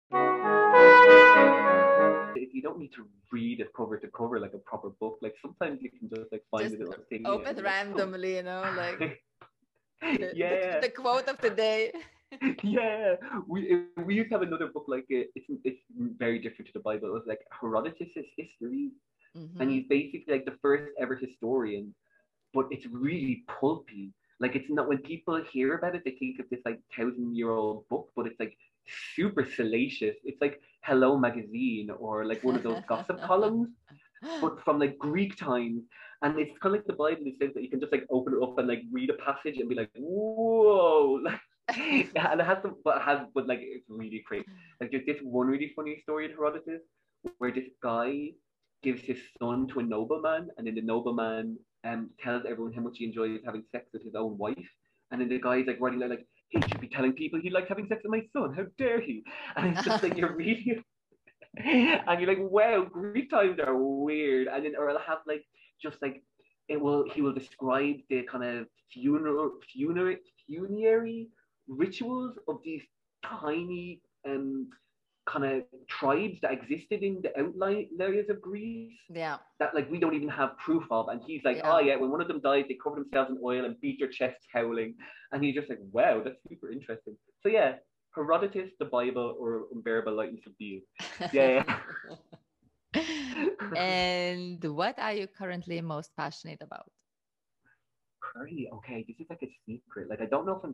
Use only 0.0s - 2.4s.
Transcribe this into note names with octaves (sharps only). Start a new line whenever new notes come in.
C#3 B3 D#4 F#4
D#3 G#3 D#4 G#4
D#3 F#3 B3 D#4 B4
F#2 D#3 G#3 B3 D#4
G#2 D#3 G#3 C#4
F#2 F#3 C#4 C#5
D#3 G#3 D#4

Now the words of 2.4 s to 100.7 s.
it is you don't need to read it cover to cover like a proper book. Like sometimes you can just like find just a little thing. Open randomly, you know, like. The, yeah. The, the, quote of the day. yeah, we we used to have another book like it. It's it's very different to the Bible. It was like Herodotus' history, mm-hmm. and he's basically like the first ever historian, but it's really pulpy. Like it's not when people hear about it, they think of this like thousand year old book, but it's like super salacious. It's like Hello Magazine or like one of those gossip columns, but from like Greek times. And it's kind of like the Bible it says that you can just like open it up and like read a passage and be like, whoa, like, yeah, and it has some, but it has, but like it's really crazy. Like there's this one really funny story in Herodotus where this guy gives his son to a nobleman, and then the nobleman um tells everyone how much he enjoys having sex with his own wife, and then the guy's like writing like he should be telling people he likes having sex with my son. How dare he? And it's just like you're reading and you're like, wow, Greek times are weird. And then, or I'll have like, just like, it will, he will describe the kind of funeral, funerary, funerary rituals of these tiny, um, kind of tribes that existed in the outlying areas of Greece. Yeah. That like we don't even have proof of. And he's like, yeah. oh yeah, when one of them died, they covered themselves in oil and beat their chests howling. And he's just like, wow, that's super interesting. So yeah, Herodotus, the Bible, or Unbearable Lightness of Being. Yeah. and what are you currently most passionate about? Curry, okay, this is like a secret. Like I don't know if I'm